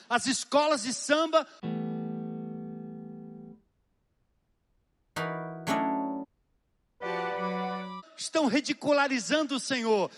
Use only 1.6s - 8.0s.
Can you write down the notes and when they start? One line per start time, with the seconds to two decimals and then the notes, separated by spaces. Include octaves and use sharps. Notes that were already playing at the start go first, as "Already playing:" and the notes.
1.63 E3 G3 A3 B3
5.16 E3 D#4 F#4 A#4 B4
5.67 F#3 A3 C#4 D4 E4 D#5
7.02 F3 F#4 G4 B4 D5 F#5 A5
7.35 F#3 B5 D6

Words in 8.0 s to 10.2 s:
estão ridicularizando o Senhor.